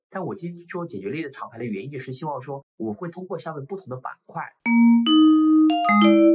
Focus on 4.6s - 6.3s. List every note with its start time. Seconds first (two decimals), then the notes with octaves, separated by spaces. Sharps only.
4.66 A#3
5.07 D#4
5.70 F5
5.85 G#3 D#6
6.02 E4 D5